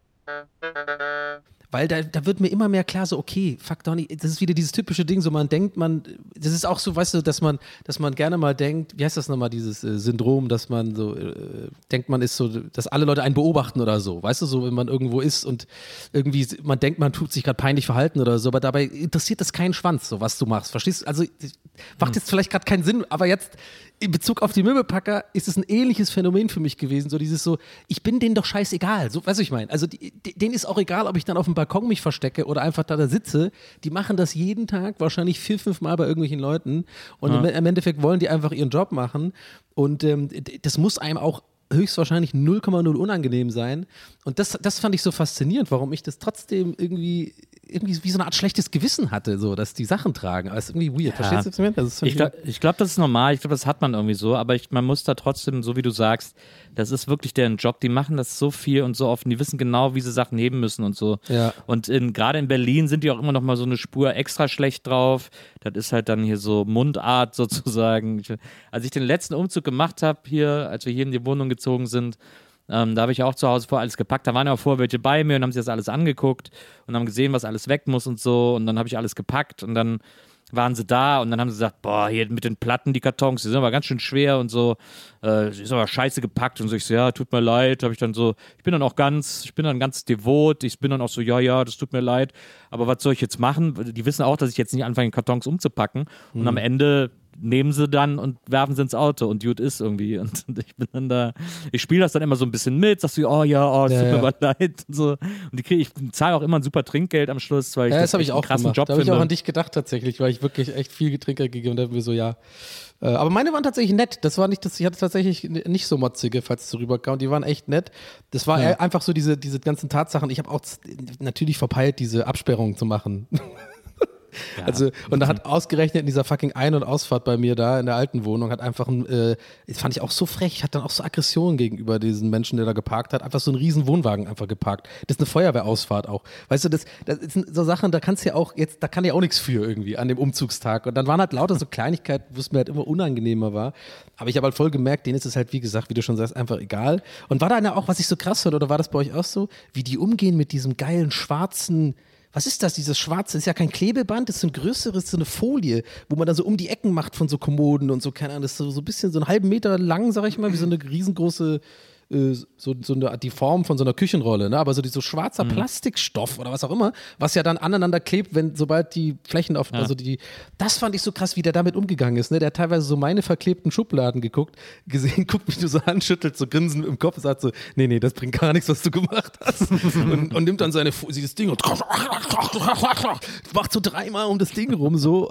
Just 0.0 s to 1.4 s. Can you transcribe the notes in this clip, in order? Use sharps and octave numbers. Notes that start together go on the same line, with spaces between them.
D3
E3
D3
D3
D3